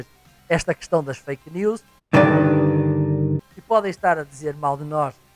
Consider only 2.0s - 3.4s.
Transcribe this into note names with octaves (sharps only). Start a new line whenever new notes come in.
G2 D3 D#3 G4 B4 D5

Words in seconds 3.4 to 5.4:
e podem estar a dizer mal de nós